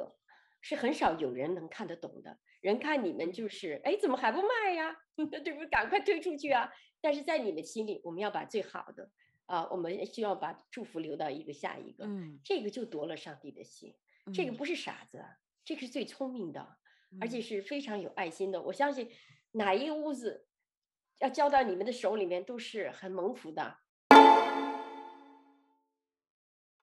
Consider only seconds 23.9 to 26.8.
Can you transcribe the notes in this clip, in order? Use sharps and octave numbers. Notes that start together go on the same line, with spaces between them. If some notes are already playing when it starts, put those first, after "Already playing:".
C#4 F4 A4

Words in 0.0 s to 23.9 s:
嗯是很少有人能看得懂的，人看你们就是，哎，怎么还不卖呀？对不对？赶快推出去啊！但是在你们心里，我们要把最好的啊，我们需要把祝福留到一个下一个，嗯，这个就夺了上帝的心。这个不是傻子，这个是最聪明的，而且是非常有爱心的。我相信哪一个屋子要交到你们的手里面，都是很蒙福的，